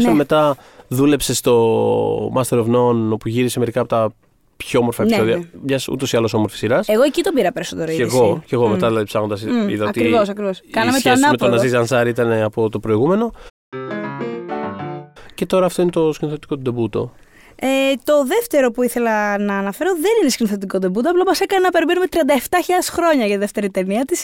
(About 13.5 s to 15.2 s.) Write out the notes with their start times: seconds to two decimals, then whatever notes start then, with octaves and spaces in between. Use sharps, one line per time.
13.73 C3
13.88 E3 G#3
14.04 C#3
14.19 F3 A#3
14.33 F3
14.49 A3 D4 F#4
14.63 G2
14.79 D3 F3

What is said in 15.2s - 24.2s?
και τώρα αυτό είναι το σκηνοθετικό του ντεμπούτο. Ε, το δεύτερο που ήθελα να αναφέρω δεν είναι σκηνοθετικό ντεμπούτο, απλά μας έκανε να περιμένουμε 37.000 χρόνια για τη δεύτερη ταινία της.